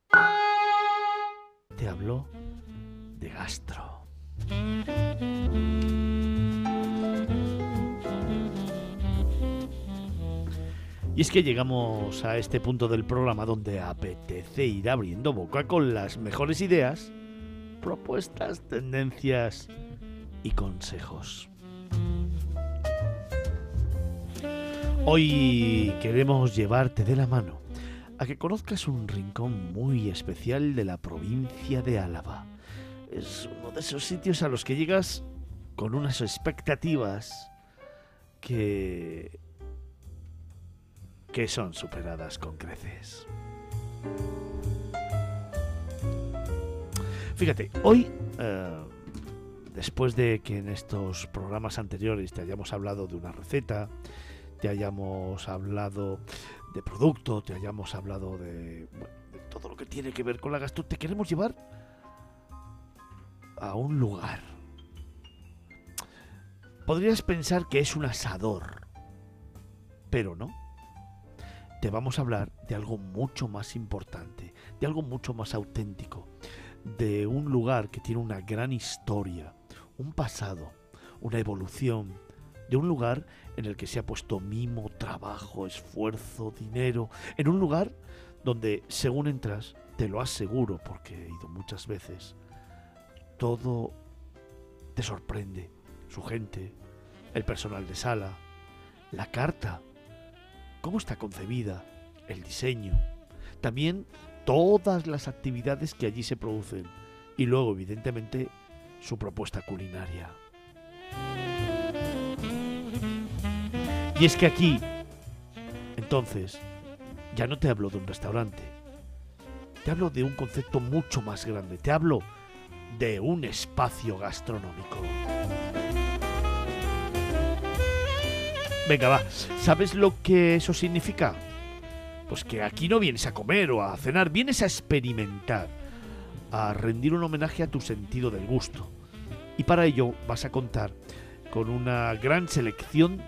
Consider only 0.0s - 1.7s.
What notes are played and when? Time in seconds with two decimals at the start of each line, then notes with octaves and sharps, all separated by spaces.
0.14 G#4 F#6